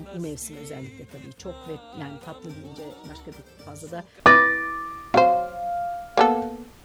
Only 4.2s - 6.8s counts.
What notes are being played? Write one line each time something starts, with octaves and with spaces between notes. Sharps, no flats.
E4 B4 D6 A6 A#6
F#3 C5 F5
A#3 B3 A4